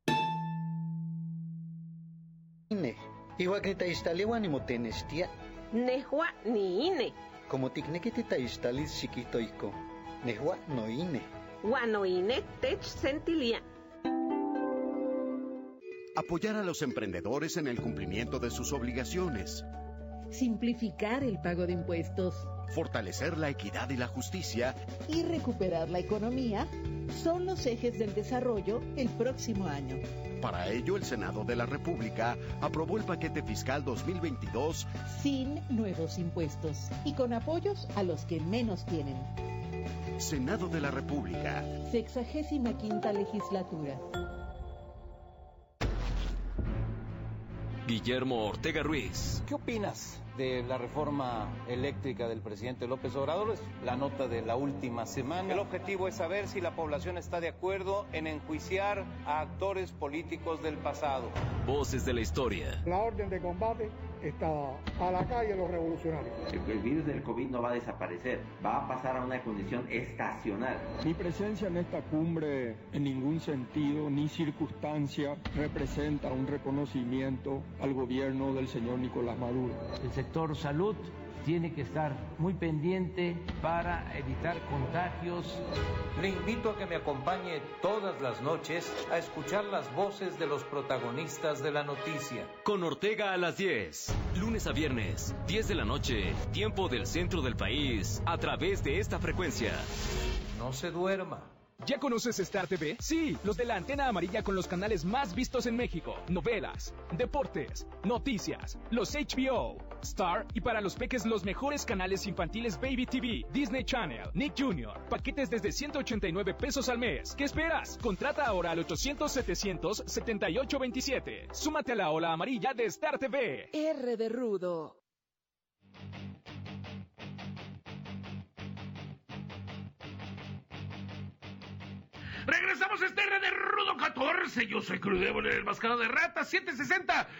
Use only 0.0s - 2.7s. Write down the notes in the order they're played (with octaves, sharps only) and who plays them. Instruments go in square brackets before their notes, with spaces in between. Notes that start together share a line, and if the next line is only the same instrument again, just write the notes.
[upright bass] E3 [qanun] A5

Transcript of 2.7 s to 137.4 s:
ine. Igual ni taistalewa ni motenestia. Nehua ni ine. Como tikneki titaistalis chiquito iko. Nehua no ine. Guano ine tech sentilia. Apoyar a los emprendedores en el cumplimiento de sus obligaciones. Simplificar el pago de impuestos. Fortalecer la equidad y la justicia. Y recuperar la economía son los ejes del desarrollo el próximo año. Para ello, el Senado de la República aprobó el paquete fiscal 2022 sin nuevos impuestos y con apoyos a los que menos tienen. Senado de la República. Sexagésima quinta legislatura. Guillermo Ortega Ruiz. ¿Qué opinas de la reforma eléctrica del presidente López Obrador? Es la nota de la última semana. El objetivo es saber si la población está de acuerdo en enjuiciar a actores políticos del pasado. Voces de la historia. La orden de combate está a la calle los revolucionarios. El virus del COVID no va a desaparecer, va a pasar a una condición estacional. Mi presencia en esta cumbre en ningún sentido ni circunstancia representa un reconocimiento al gobierno del señor Nicolás Maduro. El sector salud tiene que estar muy pendiente para evitar contagios. Le invito a que me acompañe todas las noches a escuchar las voces de los protagonistas de la noticia. Con Ortega a las 10, lunes a viernes, 10 de la noche, tiempo del centro del país, a través de esta frecuencia. No se duerma. ¿Ya conoces Star TV? Sí, los de la antena amarilla con los canales más vistos en México. Novelas, deportes, noticias, los HBO, Star y para los peques los mejores canales infantiles Baby TV, Disney Channel, Nick Jr. Paquetes desde 189 pesos al mes. ¿Qué esperas? Contrata ahora al 800-700-7827. Súmate a la ola amarilla de Star TV. R de Rudo. Regresamos a este de Rudo 14. Yo soy Crudébol, el mascarado de rata 760